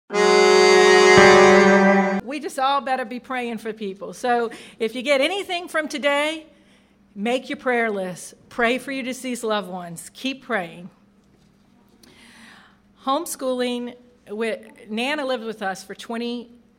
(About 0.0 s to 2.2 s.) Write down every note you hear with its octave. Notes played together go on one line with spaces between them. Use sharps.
F#3 G#3
G3